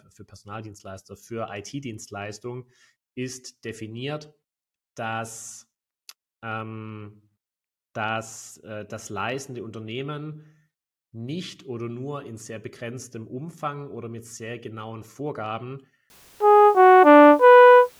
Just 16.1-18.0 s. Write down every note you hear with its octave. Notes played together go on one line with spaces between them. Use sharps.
G#4
F#4
D4
B4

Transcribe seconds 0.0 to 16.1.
für Personaldienstleister, für IT-Dienstleistung ist definiert, dass ähm, dass äh, das leistende Unternehmen nicht oder nur in sehr begrenztem Umfang oder mit sehr genauen Vorgaben